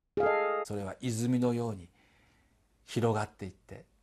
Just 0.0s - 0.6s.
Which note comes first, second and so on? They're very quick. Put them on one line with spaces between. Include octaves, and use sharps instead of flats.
G#4 F5 A4 D#5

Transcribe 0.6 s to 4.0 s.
それは泉のように広がっていって